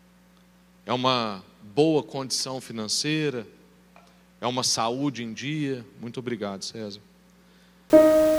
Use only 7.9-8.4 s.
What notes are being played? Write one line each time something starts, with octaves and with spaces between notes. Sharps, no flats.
D#4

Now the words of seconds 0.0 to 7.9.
É uma boa condição financeira? É uma saúde em dia? Muito obrigado, César.